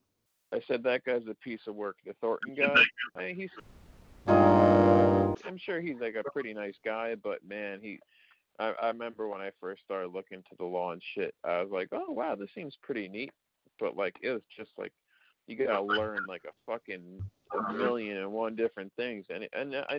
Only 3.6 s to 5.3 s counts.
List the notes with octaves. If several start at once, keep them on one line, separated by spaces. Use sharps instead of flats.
G2 A#2 D#3 G#3 F4 G#4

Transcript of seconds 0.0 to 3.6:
I said that guy's a piece of work. The Thornton guy. I mean, he's.